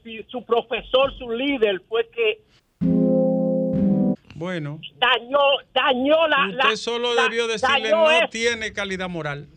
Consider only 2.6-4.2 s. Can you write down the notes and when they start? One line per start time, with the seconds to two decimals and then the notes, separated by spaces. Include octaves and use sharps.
2.81 F3 G#3 C4
3.73 D#3 G3 B3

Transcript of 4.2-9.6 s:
Bueno, dañó dañó la usted solo la- debió decirle no eso. tiene calidad moral.